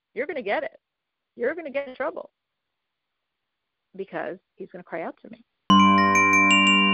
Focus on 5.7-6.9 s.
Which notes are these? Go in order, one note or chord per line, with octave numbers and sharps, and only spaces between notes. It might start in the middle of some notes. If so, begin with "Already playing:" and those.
Already playing: G2 C6
D7
A#6
D7
D7
F7
F7